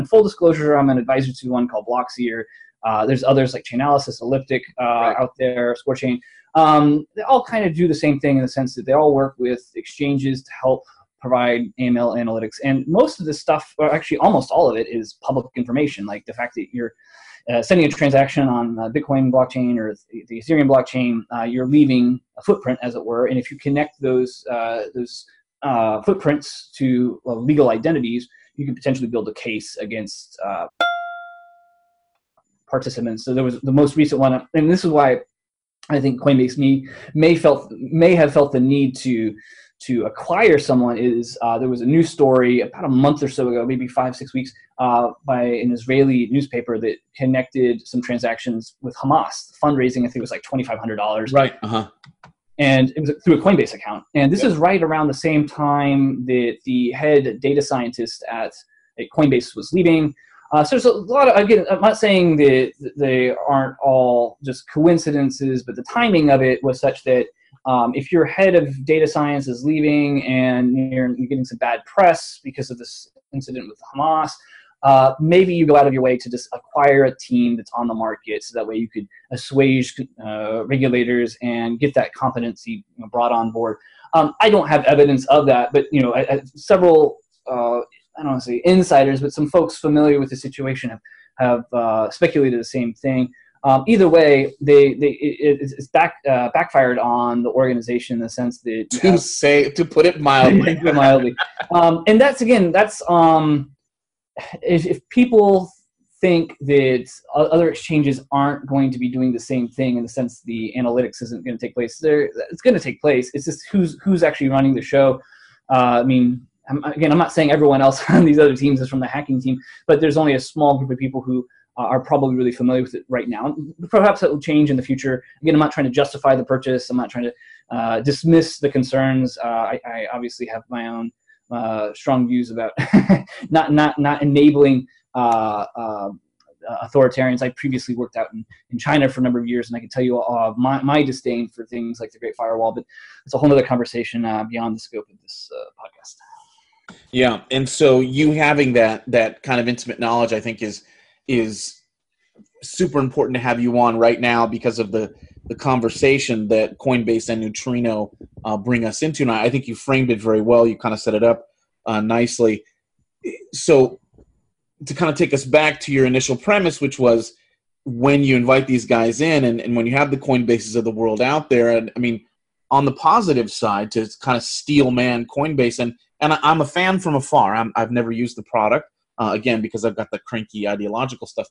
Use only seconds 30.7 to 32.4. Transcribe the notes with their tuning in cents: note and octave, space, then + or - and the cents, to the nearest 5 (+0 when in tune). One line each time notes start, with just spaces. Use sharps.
F5 -10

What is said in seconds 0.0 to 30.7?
In full disclosure, I'm an advisor to one called Blockseer. Uh, there's others like Chainalysis, Elliptic uh, Right. out there, ScoreChain. Um, they all kind of do the same thing in the sense that they all work with exchanges to help provide AML analytics. And most of this stuff, or actually almost all of it, is public information, like the fact that you're uh, sending a transaction on uh, Bitcoin blockchain or the the Ethereum blockchain, uh, you're leaving a footprint, as it were. And if you connect those uh, those uh, footprints to uh, legal identities, you can potentially build a case against